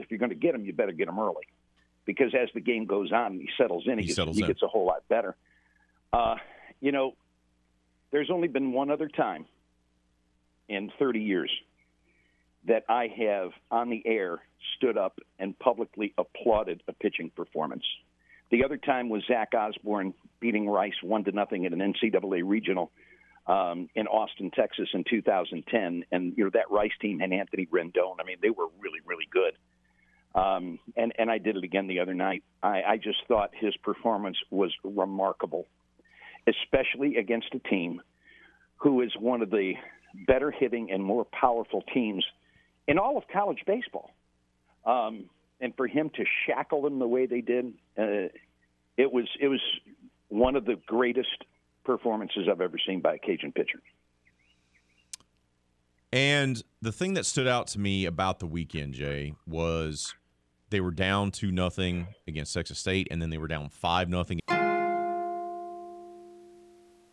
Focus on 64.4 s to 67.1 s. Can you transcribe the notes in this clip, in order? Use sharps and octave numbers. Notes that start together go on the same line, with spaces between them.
G#3 F4 C6